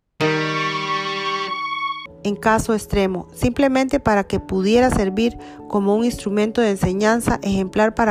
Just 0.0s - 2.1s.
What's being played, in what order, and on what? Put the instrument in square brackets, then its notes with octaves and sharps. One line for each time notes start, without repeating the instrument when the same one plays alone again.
[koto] D#3 [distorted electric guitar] G3 [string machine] C#6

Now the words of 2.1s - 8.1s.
en caso extremo, simplemente para que pudiera servir como un instrumento de enseñanza ejemplar para